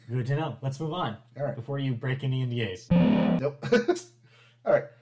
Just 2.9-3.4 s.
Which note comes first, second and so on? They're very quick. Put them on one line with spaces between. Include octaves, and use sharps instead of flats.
F3 C4 B3 G#3